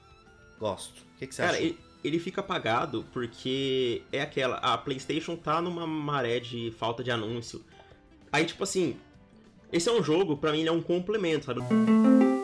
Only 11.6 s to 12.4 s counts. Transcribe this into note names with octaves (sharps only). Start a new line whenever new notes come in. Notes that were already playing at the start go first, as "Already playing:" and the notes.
Already playing: B2
A3
A3
C4
G4